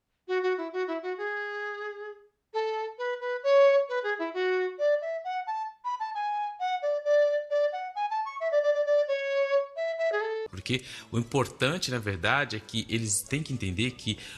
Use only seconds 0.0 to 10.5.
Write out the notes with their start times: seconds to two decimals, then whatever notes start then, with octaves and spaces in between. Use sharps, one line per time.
0.28 F#4
0.43 F#4
0.57 E4
0.73 F#4
0.87 E4
1.02 F#4
1.17 G#4
2.53 A4
2.98 B4
3.20 B4
3.43 C#5
3.89 B4
4.03 G#4
4.19 E4
4.34 F#4
4.79 D5
5.01 E5
5.24 F#5
5.47 A5
5.84 B5
6.00 A5
6.15 G#5
6.59 F#5
6.82 D5
7.04 D5
7.50 D5
7.72 F#5
7.95 G#5
8.10 A5
8.25 C#6
8.40 E5
8.52 D5
8.63 D5
8.74 D5
8.86 D5
9.08 C#5
9.76 E5
9.98 E5
10.12 G#4
10.21 A4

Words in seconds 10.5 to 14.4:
Porque o importante, na verdade, é que eles têm que entender que